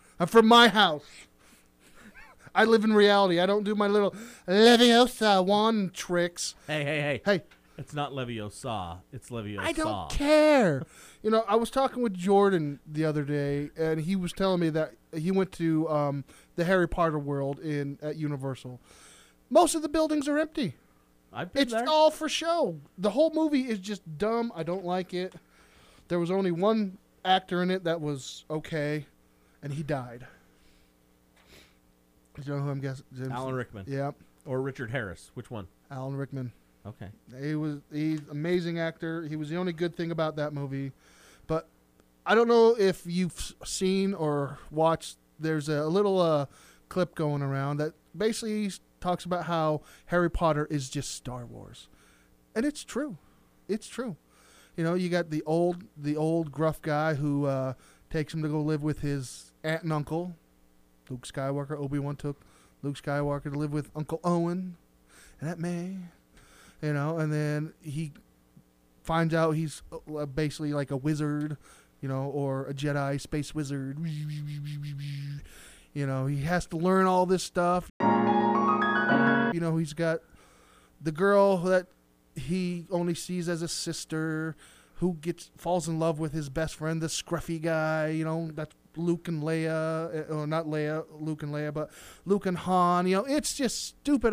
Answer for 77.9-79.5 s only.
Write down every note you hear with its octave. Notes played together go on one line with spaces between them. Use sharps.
A#2 G#3 C#4 A#5
G#5
A#5
C#6
D#6
G#6
F#6
C#3 A#3 C#4 F#6
G#6